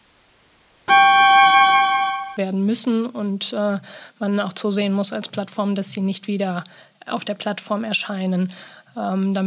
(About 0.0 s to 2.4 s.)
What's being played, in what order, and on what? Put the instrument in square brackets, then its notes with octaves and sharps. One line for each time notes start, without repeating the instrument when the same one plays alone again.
[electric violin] G5 C#6